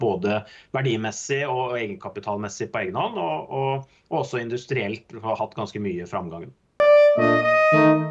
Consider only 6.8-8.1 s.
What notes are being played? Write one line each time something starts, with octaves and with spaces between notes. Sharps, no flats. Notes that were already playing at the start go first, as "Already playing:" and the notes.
Already playing: D5
A#2 A3 D4 D#5
D#5
D#3 A3 D#4